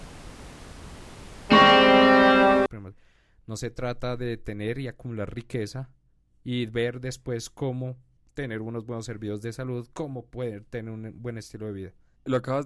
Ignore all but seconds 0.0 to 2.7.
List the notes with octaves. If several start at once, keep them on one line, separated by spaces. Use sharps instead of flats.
G3 G#3 C4 C#6 A#6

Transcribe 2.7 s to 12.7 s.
primarios. No se trata de tener y acumular riqueza y ver después cómo tener unos buenos servicios de salud, cómo poder tener un buen estilo de vida. Lo acabas